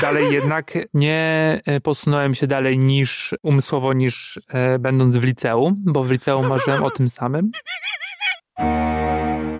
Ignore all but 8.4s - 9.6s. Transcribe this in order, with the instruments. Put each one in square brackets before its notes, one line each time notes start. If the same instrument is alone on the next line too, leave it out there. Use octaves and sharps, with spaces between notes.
[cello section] D#2 D#3 [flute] F#5